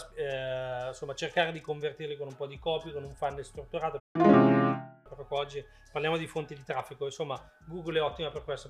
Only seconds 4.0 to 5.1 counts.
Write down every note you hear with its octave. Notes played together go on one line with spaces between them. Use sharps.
C3 E3 G#3 C#4 F4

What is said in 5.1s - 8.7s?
Però qua oggi parliamo di fonti di traffico, insomma, Google è ottima per questo.